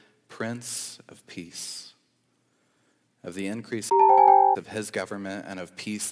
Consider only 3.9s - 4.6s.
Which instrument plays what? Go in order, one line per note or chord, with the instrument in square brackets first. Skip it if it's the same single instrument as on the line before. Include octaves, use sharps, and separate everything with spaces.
[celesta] G4 A#5
A5
C5 G5
G#5
G4 G5